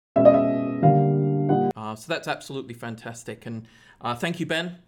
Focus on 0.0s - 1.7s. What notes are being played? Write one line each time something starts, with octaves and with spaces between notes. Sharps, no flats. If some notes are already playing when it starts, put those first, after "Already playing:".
B2 G#3 C#4 E5
D#5
E5
D3 G3 A#3 F5
A#2 G3 A#3 D#4 F#5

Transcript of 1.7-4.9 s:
Uh, so that's absolutely fantastic. And uh, thank you, Ben.